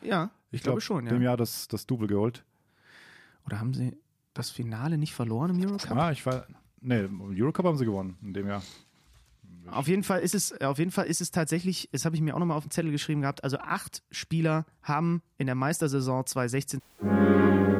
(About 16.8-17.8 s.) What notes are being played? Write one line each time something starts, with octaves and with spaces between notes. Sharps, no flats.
G2 F3 G#3 C#4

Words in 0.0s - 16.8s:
Ja, ich, glaube glaub, schon, Dem ja. Jahr das, das Double geholt. Oder haben sie das Finale nicht verloren im Eurocup? Ah, ich war, nee, Eurocup haben sie gewonnen in dem Jahr. Auf jeden Fall ist es, auf jeden Fall ist es tatsächlich, das habe ich mir auch nochmal auf den Zettel geschrieben gehabt, also acht Spieler haben in der Meistersaison 2016,